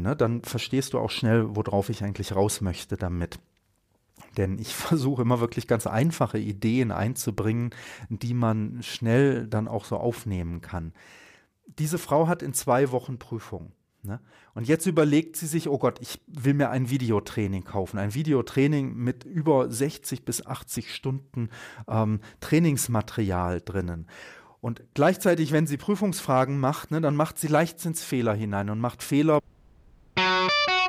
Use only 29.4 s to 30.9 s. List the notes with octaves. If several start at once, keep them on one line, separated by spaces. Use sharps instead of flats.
F#3
D5
F#4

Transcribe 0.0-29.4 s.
Ne? Dann verstehst du auch schnell, worauf ich eigentlich raus möchte damit. Denn ich versuche immer wirklich ganz einfache Ideen einzubringen, die man schnell dann auch so aufnehmen kann. Diese Frau hat in zwei Wochen Prüfung. Ne? Und jetzt überlegt sie sich, oh Gott, ich will mir ein Videotraining kaufen. Ein Videotraining mit über 60 bis 80 Stunden ähm, Trainingsmaterial drinnen. Und gleichzeitig, wenn sie Prüfungsfragen macht, ne, dann macht sie Leichtsinnsfehler hinein und macht Fehler